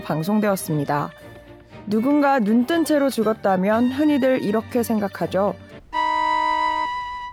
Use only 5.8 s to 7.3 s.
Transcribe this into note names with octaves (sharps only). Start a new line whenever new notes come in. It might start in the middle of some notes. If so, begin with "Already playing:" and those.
D#4 B5